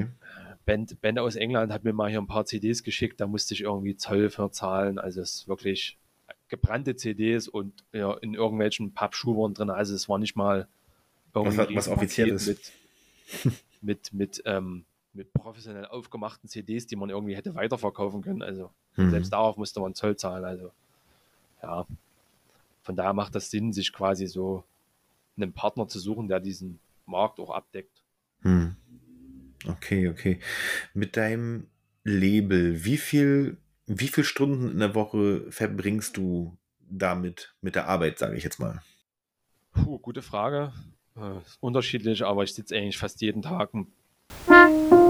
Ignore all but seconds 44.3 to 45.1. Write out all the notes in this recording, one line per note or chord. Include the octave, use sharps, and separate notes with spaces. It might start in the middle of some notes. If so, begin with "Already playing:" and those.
D#4 F4
F4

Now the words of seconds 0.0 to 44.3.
Äh, Band, Band aus England hat mir mal hier ein paar CDs geschickt, da musste ich irgendwie Zoll für zahlen. Also es ist wirklich gebrannte CDs und ja, in irgendwelchen Pappschuhen drin. Also es war nicht mal irgendwie was, was offizielles mit, mit, mit ähm, mit professionell aufgemachten CDs, die man irgendwie hätte weiterverkaufen können. Also mhm. selbst darauf musste man Zoll zahlen. Also ja, von daher macht das Sinn, sich quasi so einen Partner zu suchen, der diesen Markt auch abdeckt. Mhm. Okay, okay. Mit deinem Label, wie viel, wie viel Stunden in der Woche verbringst du damit mit der Arbeit, sage ich jetzt mal? Puh, gute Frage. Äh, unterschiedlich, aber ich sitze eigentlich fast jeden Tag ein